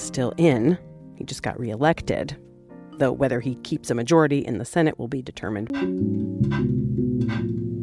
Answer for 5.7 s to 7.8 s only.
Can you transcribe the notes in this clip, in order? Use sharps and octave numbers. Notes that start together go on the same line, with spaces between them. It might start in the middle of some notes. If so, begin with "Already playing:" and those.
Already playing: C#4
F#3
G#2
G#2
C#2
B2
B2
B2
A2
F3
F3